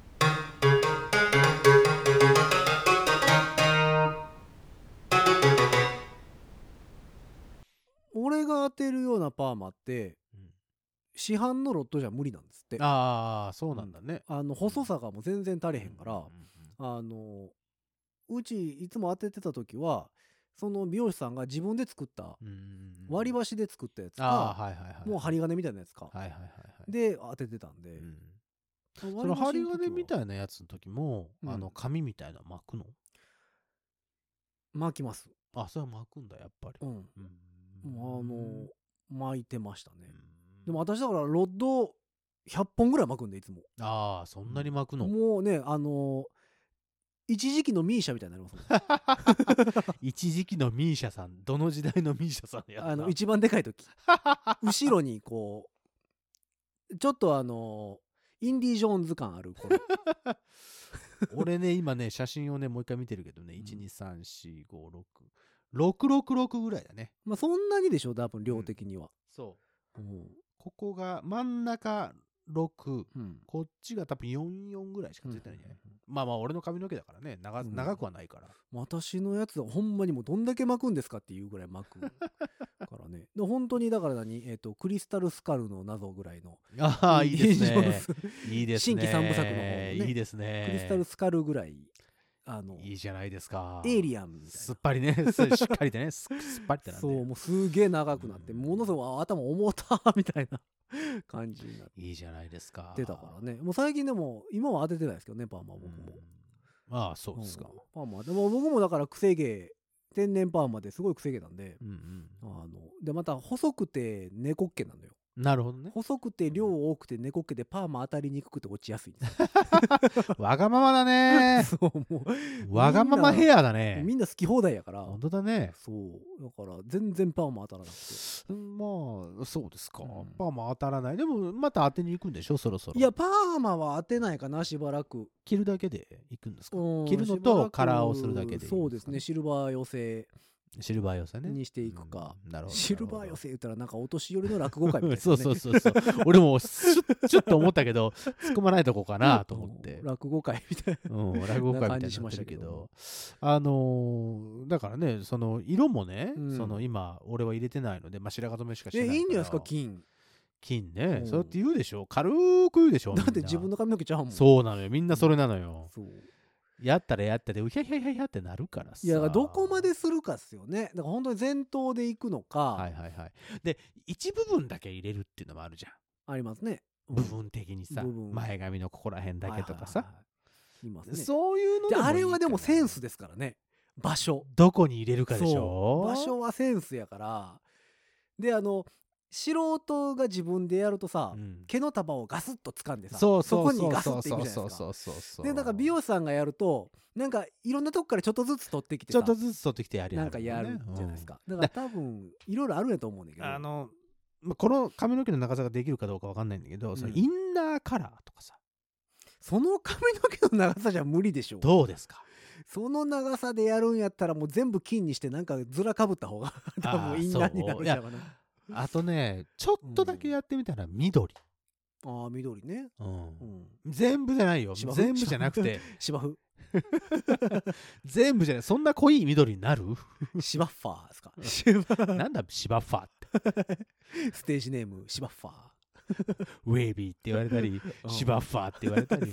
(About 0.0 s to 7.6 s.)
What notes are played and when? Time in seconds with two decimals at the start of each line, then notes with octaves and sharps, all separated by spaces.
0.21 D#3
0.62 C#3
0.83 D#3
1.13 G#3
1.33 C#3
1.44 D#3
1.64 C#3
1.85 D#3
2.06 C#3
2.20 C#3
2.35 D#3
2.51 F#3
2.66 D#3
2.86 F#3 F#4
3.07 D#3 D#4
3.22 C#4
3.27 D#3 D#4
3.58 D#3 D#4
5.12 F#3 F#4
5.26 F#3 F#4
5.42 C#3 C#4
5.58 B2 B3
5.73 B2 B3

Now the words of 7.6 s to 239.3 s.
俺が当てるようなパーマってうん。市販のロットじゃ無理なんですって。ああそうなんだね、あの細さがもう全然足りへんから、うんうんうんあのうちいつも当ててた時はその美容師さんが自分で作った割り箸で作ったやつか、はいはいはいもう針金みたいなやつか、はいはいはいはい。で当ててたんで、うん。そその針金みたいいなやつの時も、うん。あの紙みたいなの巻くの？巻きます。あそれは巻くんだやっぱり、うん。うんあの巻いてましたね、うん。でも私だからロッド 100本ぐらい巻くんでいつも。ああそんなに巻くの、もうねあの一時期のミーシャみたいになりますもん 一時期のミーシャさん。どの時代のミーシャさんやった？あの一番でかい時。後ろにこうちょっとあのインディ・ジョーンズ感ある頃俺ね今ね写真をねもう一回見てるけどね。ん 1234566ぐらいだね。まあそんなにでしょ多分量的には、そう。うん。ここが真ん中 6うん。こっちが多分44ぐらいしかついてないんじゃない、まあまあ俺の髪の毛だからね長うん。長くはないから、私のやつはほんまにもうどんだけ巻くんですかっていうぐらい巻く からね。で本当にだから何、えっとクリスタルスカルの謎ぐらいのああいいですね。いいですね。新規三部作の方のね。いいですね。クリスタルスカルぐらいあのいいじゃないですか。エイリアンみたいすっぱりね。すしっかりでね。すすっぱりってななんで。そうもうすげえ長くなってうん。ものすごい頭重たみたいな感じになっいいじゃないですか。てたからね。もう最近でも今は当ててないですけどねパーマは僕も、うん。ああそうですか。うん。パーマでも僕もだから癖毛天然パーマですごい癖毛なんで。うんうん。あのでまた細くて猫っ毛なのよなるほどね。細くて量多くて猫っ毛でパーマ当たりにくくて落ちやすいんですよ。わがままだね。そうもわがままヘアだうね。みんな好き放題やから。本当だね。そう。だから全然パーマ当たらなくて。うんまあそうですか、うん。パーマ当たらない。でもまた当てに行くんでしょ？そろそろ。いやパーマは当てないかなしばらく。切るだけで行くんですか？うん切るのとカラーをするだけでそうですね。シルバー寄せシルバー寄せね。にしていくか。うん。なるほどシルバー寄せ言ったらなんかお年寄りの落語会みたいな、ね、 そうそうそうそう。俺もちょちょっと思ったけど突っ込まないとこかなと思って。うん落語会みたいな。うん、落語会みたいになってるけど、あのーだからね、その色もね、うん。その今、俺は入れてないので、まあ、白髪染めしかしてないいいんじゃないですか金。金ね。う。ん。そうやって言うでしょ。軽く言うでしょ。だって自分の髪の毛ちゃうもん。そうなのよ。みんなそれなのよ。そうやったらやったで、うひゃひゃひゃひゃってなるからさ。いやどこまでするかっすよね。だから本当に前頭で行くのか、はいはいはい。で、一部分だけ入れるっていうのもあるじゃん。ありますね。部分的にさ、前髪のここら辺だけとかさ。はいはいますね。そういうのであれはでもセンスですからね。場所。どこに入れるかでしそょう。場所はセンスやから。であの素人が自分でやるとさ、うん。毛の束をガスッと掴んでさそうそうこそうにガスッていそうくじゃないですか。そうそうそうそうでなんか美容師さんがやるとなんかいろんなとこからちょっとずつ取ってきてさちょっとずつ取ってきてやるなんかやるじゃないですか、だから多分いろいろあるんやと思うんだけど。あのまあこの髪の毛の長さができるかどうかわかんないんだけど、そのうん。インナーカラーとかさ。その髪の毛の長さじゃ無理でしょ。どうですか？その長さでやるんやったらもう全部金にしてなんかずらかぶった方が多分インナーになるんちゃうかなあとねちょっとだけやってみたら緑、ああ緑ね、うん。うん、全部じゃないよ。芝生？全部じゃなくて。芝生？全部じゃない。そんな濃い緑になる？シバッファーですか？なんだ芝ファって。ステージネームシバッファウェービーって言われたりうん。芝ファーって言われたりも。